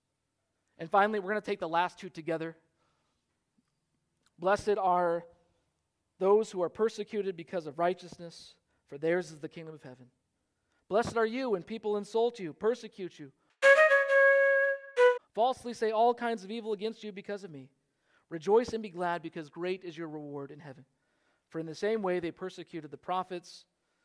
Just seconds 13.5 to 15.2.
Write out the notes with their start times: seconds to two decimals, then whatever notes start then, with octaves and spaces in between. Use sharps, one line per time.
13.63 C#5
13.76 D#5
13.89 C#5
14.08 C#5
14.97 B4